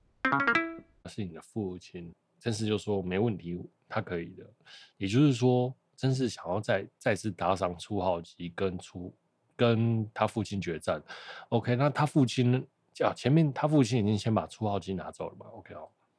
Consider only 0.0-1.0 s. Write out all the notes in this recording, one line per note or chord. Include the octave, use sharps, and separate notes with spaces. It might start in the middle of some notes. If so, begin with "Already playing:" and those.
C4
C#3
C#4
A#3
E4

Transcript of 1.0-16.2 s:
是你的父亲。”真嗣就说：“没问题，他可以的。”也就是说，真嗣想要再再次打赏初号机，跟出跟他父亲决战。OK，那他父亲 啊，前面他父亲已经先把初号机拿走了嘛？OK 哦，